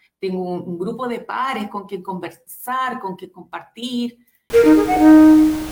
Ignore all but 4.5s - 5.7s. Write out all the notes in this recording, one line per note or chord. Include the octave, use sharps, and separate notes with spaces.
A#4
D#4
G#4
F#5
D#4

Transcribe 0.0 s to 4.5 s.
tengo un, grupo de pares con quien conversar, con quien compartir.